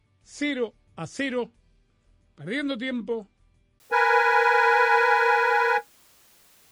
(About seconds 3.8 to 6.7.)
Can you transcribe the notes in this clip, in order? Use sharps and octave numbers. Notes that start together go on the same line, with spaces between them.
A#4 B4 G#5